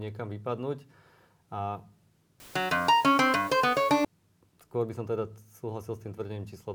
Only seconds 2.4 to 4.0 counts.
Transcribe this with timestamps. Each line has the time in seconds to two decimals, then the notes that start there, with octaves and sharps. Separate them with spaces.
2.55 F#3
2.71 F2
2.88 A#5
3.05 C#4
3.19 C4
3.34 G2
3.51 C5
3.63 B3
3.77 C#5
3.91 D4